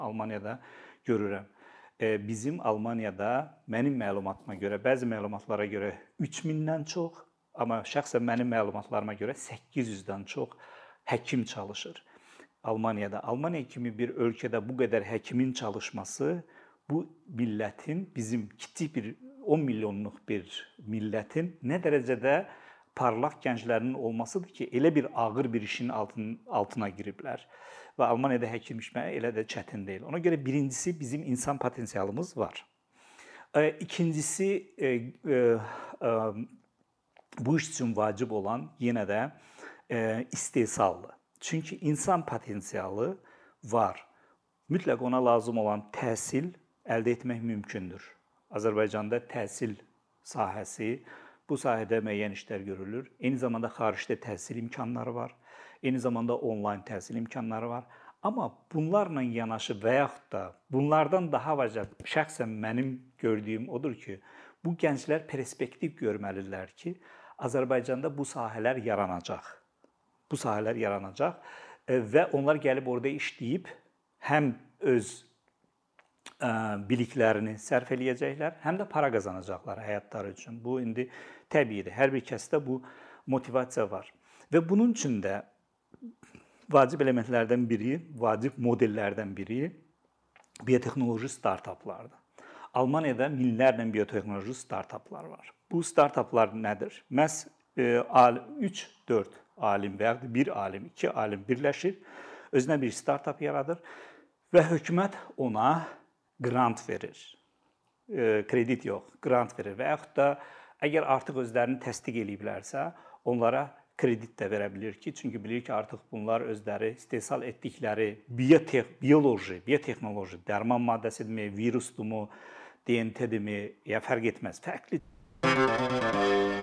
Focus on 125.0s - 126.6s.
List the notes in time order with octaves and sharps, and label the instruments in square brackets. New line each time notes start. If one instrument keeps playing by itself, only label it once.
[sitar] C3 E3
C3
A2
B2
B2
A2
G2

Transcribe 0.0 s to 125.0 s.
Almaniyada görürəm. E, bizim Almaniyada mənim məlumatıma görə, bəzi məlumatlara görə 3000-dən çox, amma şəxsən mənim məlumatlarıma görə 800-dən çox həkim çalışır. Almaniyada. Almaniya kimi bir ölkədə bu qədər həkimin çalışması bu millətin bizim kiçik bir 10 milyonluq bir millətin nə dərəcədə parlaq gənclərinin olmasıdır ki, elə bir ağır bir işin altın, altına giriblər. Və Almaniyada həkim işmək elə də çətin deyil. Ona görə birincisi bizim insan potensialımız var. İkincisi bu iş üçün vacib olan yenə də istehsaldır. Çünki insan potensialı var. Mütləq ona lazım olan təhsil əldə etmək mümkündür. Azərbaycanda təhsil sahəsi bu sahədə müəyyən işlər görülür. Eyni zamanda xaricdə təhsil imkanları var. Eyni zamanda onlayn təhsil imkanları var. Amma bunlarla yanaşı və yaxud da bunlardan daha vacib şəxsən mənim gördüyüm odur ki, bu gənclər perspektiv görməlidirlər ki, Azərbaycanda bu sahələr yaranacaq bu sahələr yaranacaq e, və onlar gəlib orada işləyib həm öz biliklərini sərf eləyəcəklər, həm də para qazanacaqlar həyatları üçün. Bu indi təbiidir. Hər bir kəsdə bu motivasiya var. Və bunun üçün də vacib elementlərdən biri, vacib modellərdən biri biotexnoloji startaplardır. Almaniyada minlərlə biotexnoloji startaplar var. Bu startaplar nədir? Məs 3-4 alim və ya bir alim, iki alim birləşir, özünə bir startap yaradır və hökumət ona qrant verir. Kredit yox, qrant verir və yaxud da əgər artıq özlərini təsdiq eləyiblərsə, onlara kredit də verə bilər ki, çünki bilir ki, artıq bunlar özləri istehsal etdikləri biotex bioloji, biotexnoloji, dərman maddəsidirmi, virusdumu, DNT-dirmi, ya fərq etməz. Fərqli